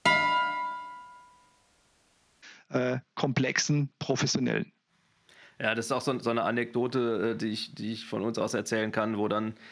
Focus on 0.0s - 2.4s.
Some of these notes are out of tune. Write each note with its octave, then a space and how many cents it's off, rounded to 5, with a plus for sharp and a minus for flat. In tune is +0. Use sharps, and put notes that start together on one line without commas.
F5 +20 B5 +0